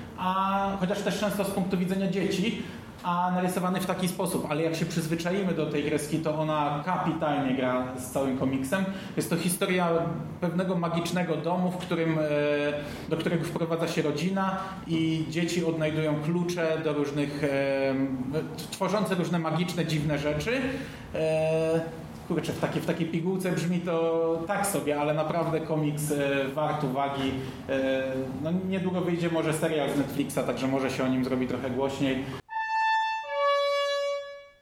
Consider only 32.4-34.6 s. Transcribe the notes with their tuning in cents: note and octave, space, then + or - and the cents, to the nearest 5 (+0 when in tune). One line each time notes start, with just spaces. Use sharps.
A5 +10
C#5 +40